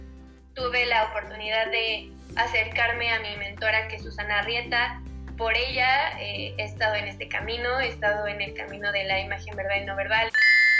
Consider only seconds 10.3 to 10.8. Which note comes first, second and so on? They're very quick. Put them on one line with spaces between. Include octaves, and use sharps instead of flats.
A6 B6 C7